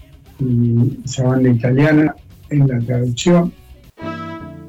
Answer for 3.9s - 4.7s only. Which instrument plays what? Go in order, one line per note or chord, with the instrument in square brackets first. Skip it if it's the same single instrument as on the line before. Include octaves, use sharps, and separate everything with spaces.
[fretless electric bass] G2 E3 A#3 D4 [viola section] E4
[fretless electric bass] F2 D3 A3